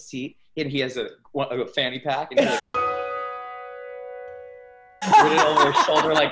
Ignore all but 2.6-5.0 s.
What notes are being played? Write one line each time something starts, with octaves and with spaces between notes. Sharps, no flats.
B4 C#5 F#5 D#6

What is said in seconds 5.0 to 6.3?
put it over his shoulder like